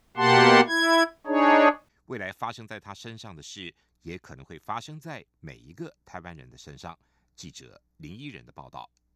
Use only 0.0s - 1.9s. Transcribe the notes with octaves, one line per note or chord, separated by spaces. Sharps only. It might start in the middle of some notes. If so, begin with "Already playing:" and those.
B2 A#3 G4 F#5 A5 C6
E4 G#6
D4 D#4 G#4 C#5